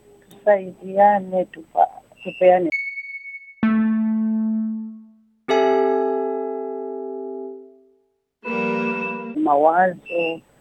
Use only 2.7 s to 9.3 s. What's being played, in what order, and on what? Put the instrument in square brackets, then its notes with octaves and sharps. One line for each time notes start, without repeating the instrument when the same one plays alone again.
[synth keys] C#7
A3
[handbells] C4 G4 A4 E5 G#5
[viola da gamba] F3 G3 A#4 [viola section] A#3 [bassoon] B4 [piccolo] E7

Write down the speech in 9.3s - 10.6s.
mawazo.